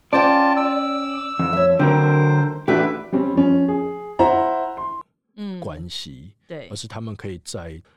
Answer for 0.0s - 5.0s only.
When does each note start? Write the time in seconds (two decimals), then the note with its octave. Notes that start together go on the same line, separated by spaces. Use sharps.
0.13 C#4 F4 C5 D5 G5 A5
0.57 E6
1.39 F2
1.53 C#5 E5
1.79 D3 F#3 C4 A#4 C5
2.68 F2 E3 A3 D4 F#4 G4 B4 E5
3.12 G3 C4 C#4
3.35 F3 C#4
3.68 G#4
4.19 E4 C5 E5 F#5 A#5
4.77 C6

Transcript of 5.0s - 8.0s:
嗯。关系，嗯，对，而是他们可以在